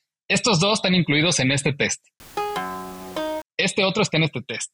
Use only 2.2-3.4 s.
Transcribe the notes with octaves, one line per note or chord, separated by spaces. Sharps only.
G#4
F#2
D#4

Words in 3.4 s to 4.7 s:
Este otro está en este test.